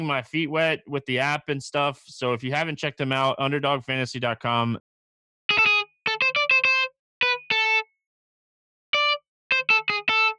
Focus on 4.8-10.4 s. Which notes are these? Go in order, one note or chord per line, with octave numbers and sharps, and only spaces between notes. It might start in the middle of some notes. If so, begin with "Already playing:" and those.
G#4
A4
G#4
A4
C5
D5
C5
C5
B4
A4
D5
C5
A4
G#4
A4